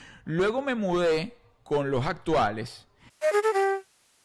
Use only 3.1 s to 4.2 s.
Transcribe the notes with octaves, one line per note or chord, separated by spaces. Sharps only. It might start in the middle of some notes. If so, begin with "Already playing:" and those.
D#5
G#4
A4
G4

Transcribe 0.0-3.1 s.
Luego me mudé con los actuales